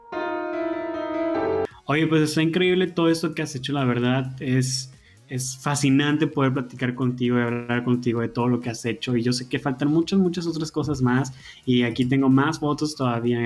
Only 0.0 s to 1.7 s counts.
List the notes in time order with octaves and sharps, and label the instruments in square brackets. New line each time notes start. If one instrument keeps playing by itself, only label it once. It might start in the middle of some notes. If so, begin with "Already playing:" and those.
Already playing: [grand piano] A#3
D#4 F4
E4
E4
D#4
E4
F#2 C#3 F#3 G4 A4